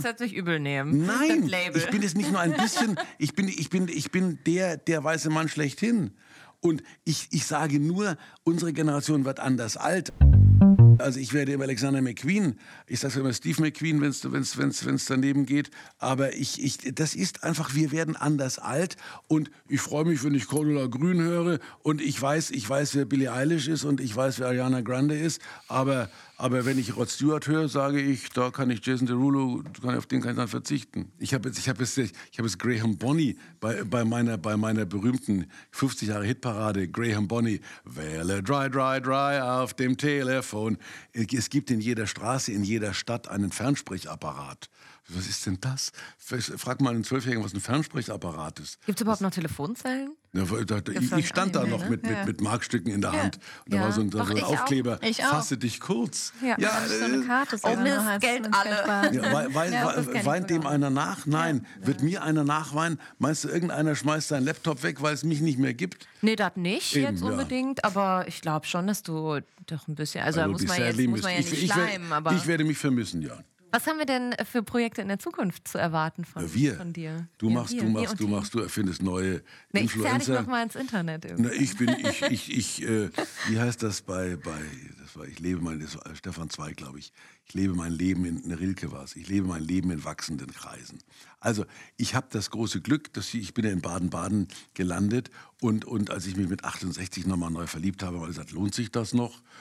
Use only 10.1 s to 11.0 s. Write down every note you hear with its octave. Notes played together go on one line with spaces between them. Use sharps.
C#2
G1
G3
A#2